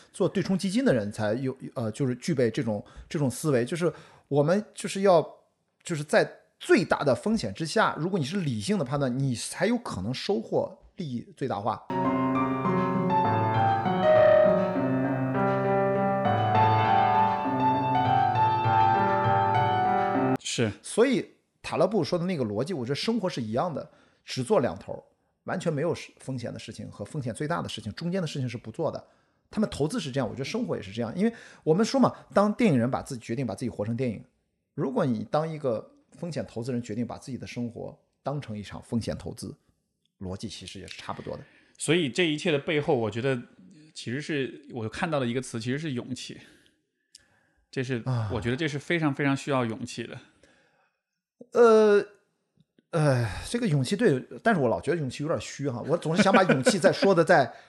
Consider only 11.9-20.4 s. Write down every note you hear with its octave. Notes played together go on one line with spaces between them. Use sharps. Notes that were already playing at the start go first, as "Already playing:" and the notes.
Already playing: C3 F#3 A#5
C3 C6
C3 D6
F#3 C6
F#3
A5
A2
A#2 G5
F#3 F#5
D#5
A#2 D5
F#3
C3
C3
G3
G3
G3
A2 F#5
A2 A5
F#5
G3 G5
G3 A5
C3
A5
C3
F#5
A#2 G5
A#2 A5
A#2 G5
A5
G5
G3 A5
A#2 G5
A#2 F#5
G3
C3